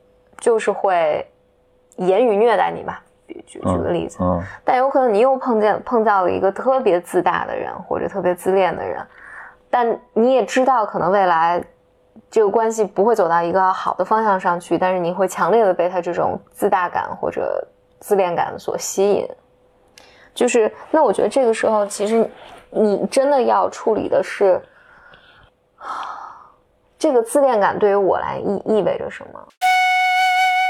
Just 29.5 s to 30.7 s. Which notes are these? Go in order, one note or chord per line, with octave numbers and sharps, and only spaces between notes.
F#5